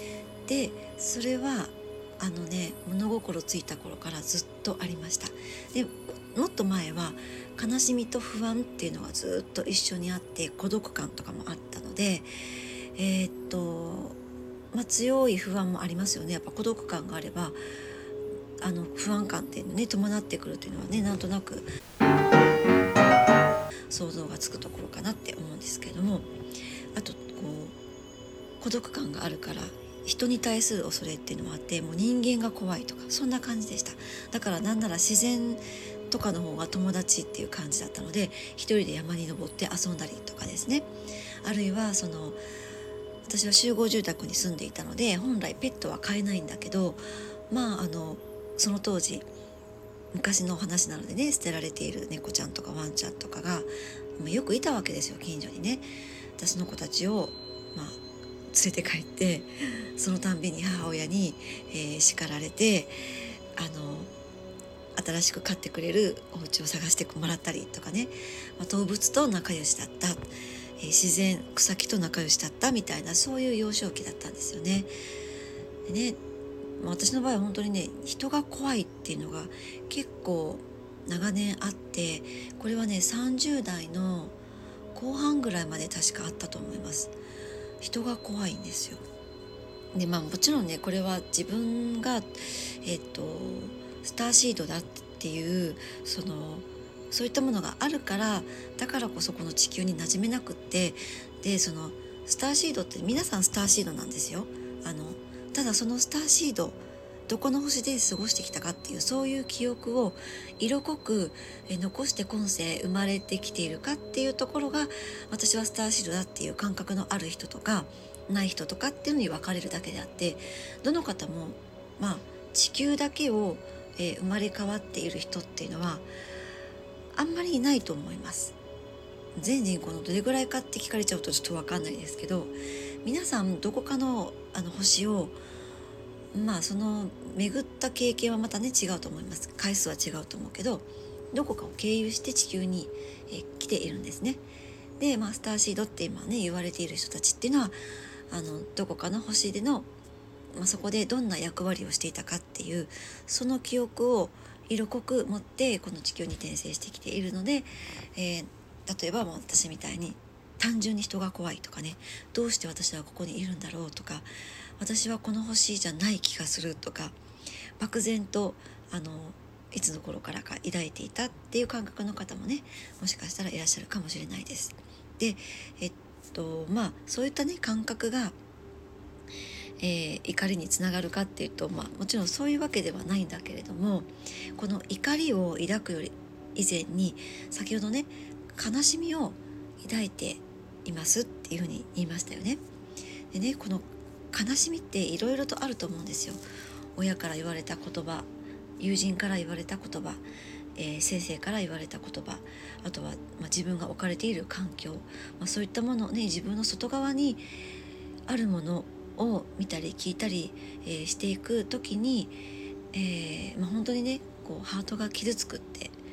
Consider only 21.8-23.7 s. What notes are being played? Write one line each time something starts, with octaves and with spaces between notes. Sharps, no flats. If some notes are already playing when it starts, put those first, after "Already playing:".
F#2 D3 F#3 G4
G4
G2 D#3 F#3 A#4
F#2 F#3
C2 C3 G3 D#5
F#5
G2 D3 G3 D#5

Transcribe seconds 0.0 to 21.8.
でそれはあのね物心ついた頃からずっとありました。でもっと前は悲しみと不安っていうのがずっと一緒にあって孤独感とかもあったのでえー、っとまあ強い不安もありますよねやっぱ孤独感があればあの不安感っていうのね伴ってくるっていうのはねなんとなく